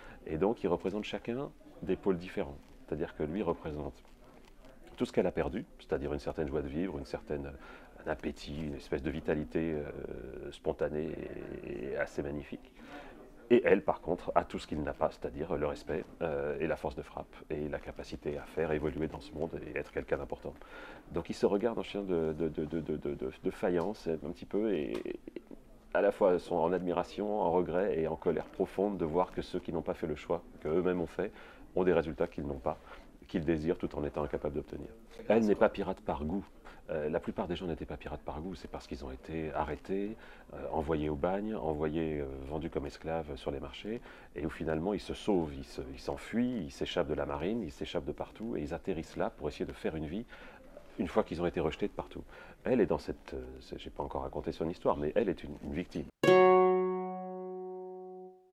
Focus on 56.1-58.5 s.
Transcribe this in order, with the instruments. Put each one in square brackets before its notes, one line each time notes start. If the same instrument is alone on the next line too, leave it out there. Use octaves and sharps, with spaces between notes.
[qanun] F#3 C#5